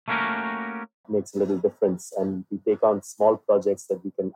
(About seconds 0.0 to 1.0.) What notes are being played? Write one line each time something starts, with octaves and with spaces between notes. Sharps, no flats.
A3 A#3 C#4 F#4 G4 A#4